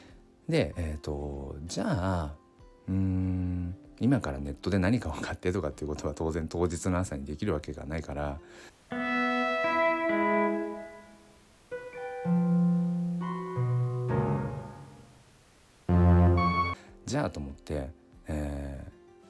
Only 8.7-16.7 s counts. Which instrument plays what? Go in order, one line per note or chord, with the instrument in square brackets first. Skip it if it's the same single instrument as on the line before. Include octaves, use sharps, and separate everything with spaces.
[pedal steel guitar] B3 [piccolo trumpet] E5
[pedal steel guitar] E4
G#3 E4
[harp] B4
G5 A6 D7
F3
F#4 B5 C6
B2
G1 C#2 G#3 A#3 A#4
[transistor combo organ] F2
C#6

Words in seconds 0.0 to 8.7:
で、えーと、じゃあうん今からネットで何かを買ってとかっていうことは当然当日の朝にできるわけがないから